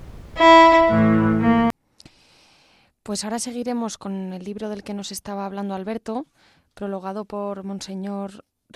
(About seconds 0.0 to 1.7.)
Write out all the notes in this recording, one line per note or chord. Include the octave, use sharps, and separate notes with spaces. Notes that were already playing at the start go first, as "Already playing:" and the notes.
E4
A2 E3
A#3